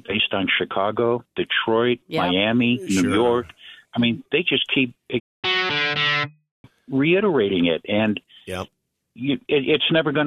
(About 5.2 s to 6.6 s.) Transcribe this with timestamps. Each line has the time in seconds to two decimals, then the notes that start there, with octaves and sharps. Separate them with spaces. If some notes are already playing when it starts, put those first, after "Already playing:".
5.45 F#3
5.70 D3
5.96 D3